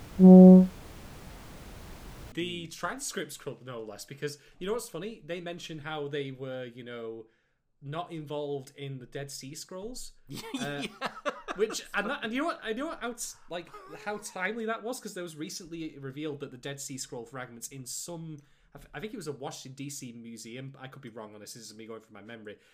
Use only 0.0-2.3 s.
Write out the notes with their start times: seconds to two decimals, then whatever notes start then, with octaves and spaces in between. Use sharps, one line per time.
0.20 F#3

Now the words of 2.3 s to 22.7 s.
The transcripts club, no less, because you know what's funny? They mention how they were, you know, not involved in the Dead Sea Scrolls. Uh, Which and, that, and you know what I know what how t- like how timely that was because there was recently revealed that the Dead Sea Scroll fragments in some I think it was a Washington D.C. museum. I could be wrong on this. This is me going from my memory.